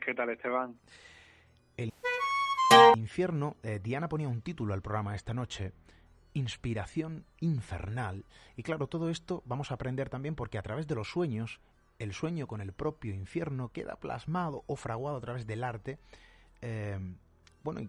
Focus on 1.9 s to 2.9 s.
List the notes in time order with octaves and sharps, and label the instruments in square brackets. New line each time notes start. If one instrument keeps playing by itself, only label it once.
[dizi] B4
C#6
C6
[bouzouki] A#3 G5